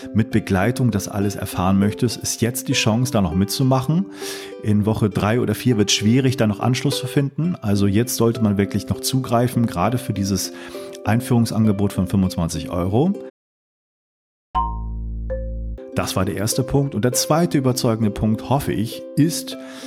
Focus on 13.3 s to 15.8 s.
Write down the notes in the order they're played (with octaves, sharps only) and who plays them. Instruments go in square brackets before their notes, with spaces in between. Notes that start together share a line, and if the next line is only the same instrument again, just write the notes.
[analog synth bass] A1 [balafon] F#5 A#5 C6
[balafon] C5